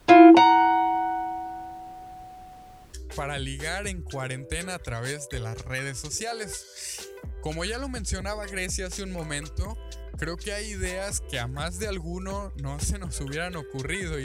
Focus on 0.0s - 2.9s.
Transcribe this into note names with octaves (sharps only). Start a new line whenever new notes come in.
E4 F4
F#5 A#5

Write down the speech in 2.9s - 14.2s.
para ligar en cuarentena a través de las redes sociales. Como ya lo mencionaba Grecia hace un momento, creo que hay ideas que a más de alguno no se nos hubieran ocurrido y